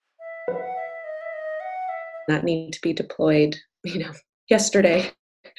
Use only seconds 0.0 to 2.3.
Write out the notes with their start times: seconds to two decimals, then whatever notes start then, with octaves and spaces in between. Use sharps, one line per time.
0.19 E5
0.47 B4 F#5
0.55 E5
0.63 F#5
0.76 E5
1.04 D#5
1.21 E5
1.33 D#5
1.60 F#5
1.89 E5
2.13 E5